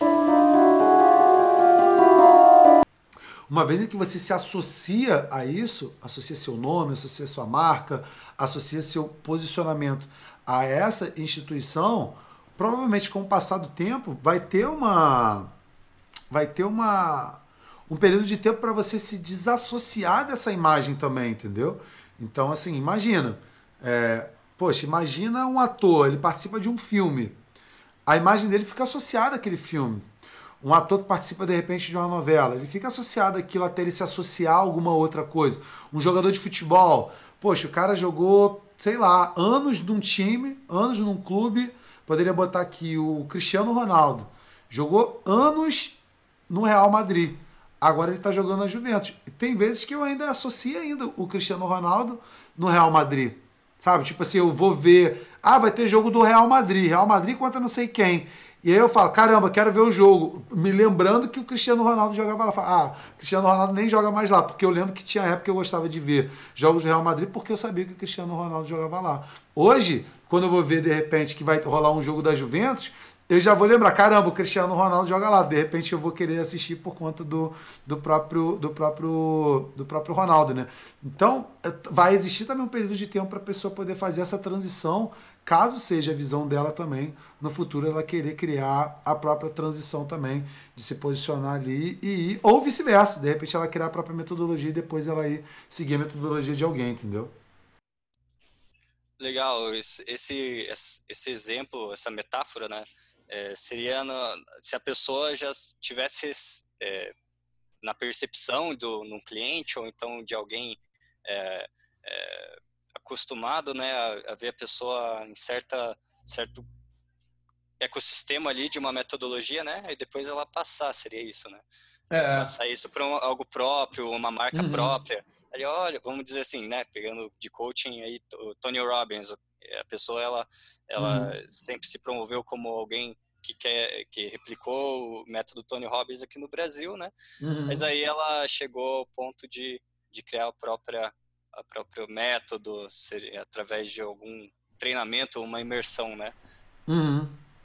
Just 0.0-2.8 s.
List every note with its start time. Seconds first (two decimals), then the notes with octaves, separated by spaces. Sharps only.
0.01 D4 E4
0.27 D#4 F4
0.53 E4 F#4
0.80 F#4 G#4
1.00 F4 G4
1.19 F#4 G#4
1.39 F4 G4
1.59 F4 G4
1.79 F4 G4
1.98 E4 F#4
2.18 D#4 F4
2.64 D4 E4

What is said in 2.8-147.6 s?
uma vez que você se associa a isso, associa seu nome, associa sua marca, associa seu posicionamento a essa instituição, provavelmente com o passar do tempo vai ter uma vai ter uma um período de tempo para você se desassociar dessa imagem também, entendeu? Então assim, imagina, é, poxa, imagina um ator, ele participa de um filme, a imagem dele fica associada àquele filme. Um ator que participa de repente de uma novela, ele fica associado àquilo até ele se associar a alguma outra coisa. Um jogador de futebol, poxa, o cara jogou, sei lá, anos num time, anos num clube, poderia botar aqui o Cristiano Ronaldo. Jogou anos no Real Madrid. Agora ele está jogando na Juventus. Tem vezes que eu ainda associo ainda o Cristiano Ronaldo no Real Madrid. Sabe? Tipo assim, eu vou ver. Ah, vai ter jogo do Real Madrid. Real Madrid contra não sei quem. E aí eu falo, caramba, quero ver o jogo. Me lembrando que o Cristiano Ronaldo jogava lá. ah, Cristiano Ronaldo nem joga mais lá, porque eu lembro que tinha época que eu gostava de ver jogos do Real Madrid, porque eu sabia que o Cristiano Ronaldo jogava lá. Hoje, quando eu vou ver de repente que vai rolar um jogo da Juventus, eu já vou lembrar, caramba, o Cristiano Ronaldo joga lá. De repente eu vou querer assistir por conta do, do, próprio, do, próprio, do próprio Ronaldo, né? Então, é, vai existir também um período de tempo para a pessoa poder fazer essa transição, caso seja a visão dela também, no futuro ela querer criar a própria transição também, de se posicionar ali e ir, ou vice-versa, de repente ela criar a própria metodologia e depois ela ir seguir a metodologia de alguém, entendeu? Legal, esse, esse, esse exemplo, essa metáfora, né? É, seria na, se a pessoa já tivesse é, na percepção do num cliente ou então de alguém é, é, acostumado né a, a, ver a pessoa em certa certo ecossistema ali de uma metodologia né e depois ela passar seria isso né é. passar isso para um, algo próprio uma marca uhum. própria aí olha vamos dizer assim né pegando de coaching aí o Tony Robbins a pessoa ela ela uhum. sempre se promoveu como alguém que quer que replicou o método Tony Robbins aqui no Brasil, né? Uhum. Mas aí ela chegou ao ponto de, de criar a própria a próprio método seria através de algum treinamento, uma imersão, né? Uhum.